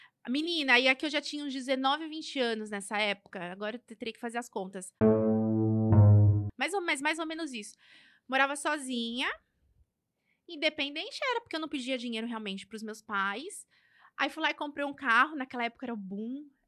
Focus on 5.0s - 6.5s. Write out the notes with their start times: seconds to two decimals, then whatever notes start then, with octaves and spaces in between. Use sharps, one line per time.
5.01 A2
5.92 G#2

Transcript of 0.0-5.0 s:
a menina, aí aqui eu já tinha uns 19, 20 anos nessa época, agora eu teria que fazer as contas.